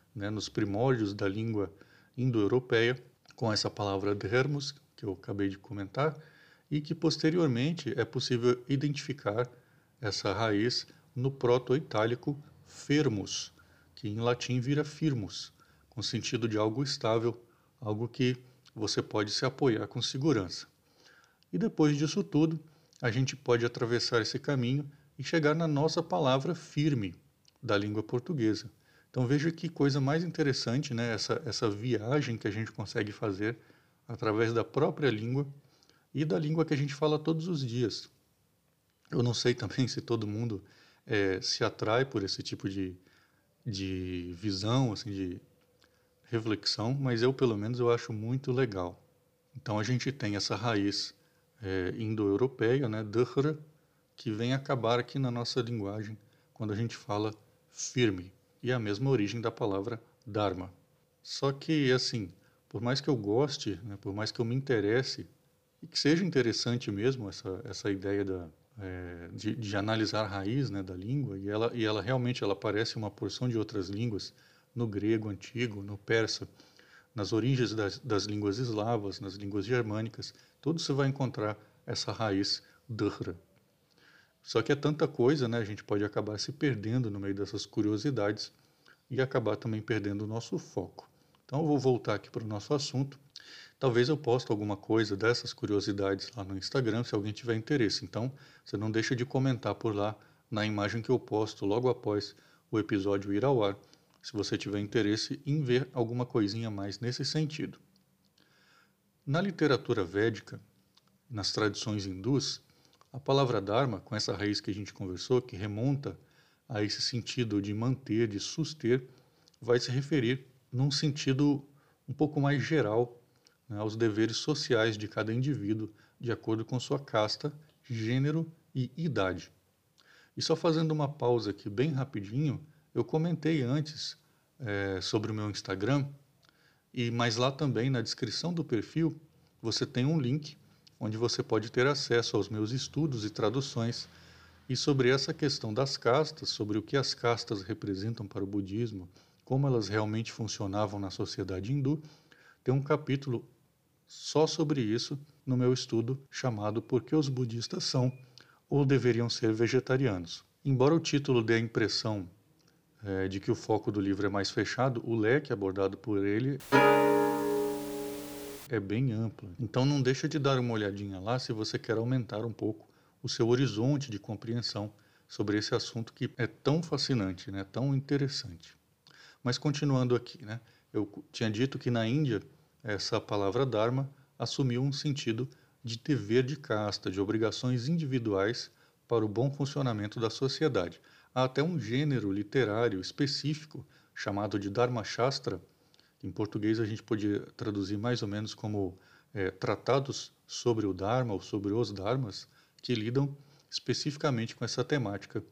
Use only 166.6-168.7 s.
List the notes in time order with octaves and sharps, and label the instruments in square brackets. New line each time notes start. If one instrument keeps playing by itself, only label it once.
[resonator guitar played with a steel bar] C#3 G#3 D4 G#4 A#4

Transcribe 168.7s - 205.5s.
é bem amplo. Então não deixa de dar uma olhadinha lá se você quer aumentar um pouco o seu horizonte de compreensão sobre esse assunto que é tão fascinante, né, tão interessante. Mas continuando aqui, né, eu tinha dito que na Índia essa palavra Dharma assumiu um sentido de dever de casta, de obrigações individuais para o bom funcionamento da sociedade. Há até um gênero literário específico chamado de Dharma Shastra, em português a gente podia traduzir mais ou menos como é, tratados sobre o Dharma ou sobre os Dharmas, que lidam especificamente com essa temática